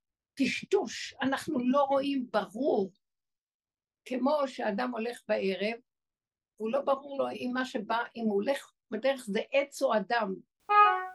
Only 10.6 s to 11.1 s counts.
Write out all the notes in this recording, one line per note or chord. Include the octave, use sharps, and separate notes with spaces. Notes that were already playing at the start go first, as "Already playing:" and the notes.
G#4
F#4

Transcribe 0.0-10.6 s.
טשטוש, אנחנו לא רואים ברור, כמו שאדם הולך בערב, והוא לא ברור לו אם מה שבא, אם הוא הולך בדרך זה עץ או אדם